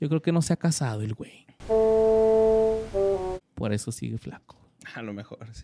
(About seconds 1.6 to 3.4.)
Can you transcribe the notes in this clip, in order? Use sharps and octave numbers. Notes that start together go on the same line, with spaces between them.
A3
G3
F#3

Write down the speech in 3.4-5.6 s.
Por eso sigue flaco, A lo mejor, sí.